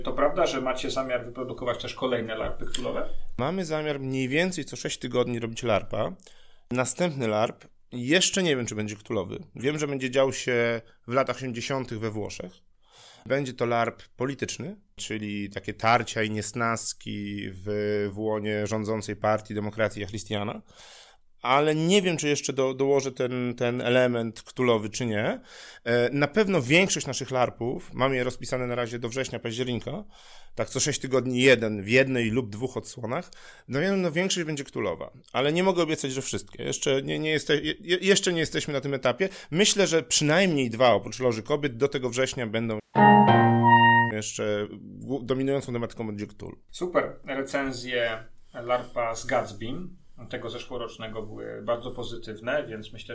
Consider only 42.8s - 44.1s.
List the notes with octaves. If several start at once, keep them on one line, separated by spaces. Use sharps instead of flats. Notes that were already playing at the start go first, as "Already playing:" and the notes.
C2 G#3 A#5
A#2 G5
A#5